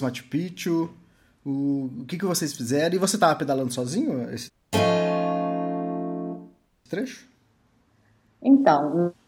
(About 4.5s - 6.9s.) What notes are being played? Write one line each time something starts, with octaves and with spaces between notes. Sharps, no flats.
F3 A3 C#4 D#4 F4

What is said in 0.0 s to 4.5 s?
Machu Picchu? O, o que, que vocês fizeram? E você estava pedalando sozinho esse